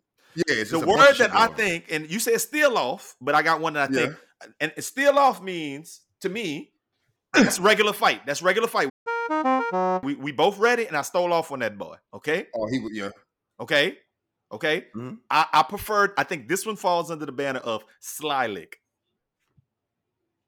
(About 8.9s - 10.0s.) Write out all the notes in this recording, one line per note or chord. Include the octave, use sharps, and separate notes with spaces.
A#4
D#4
C4
A#4
F#3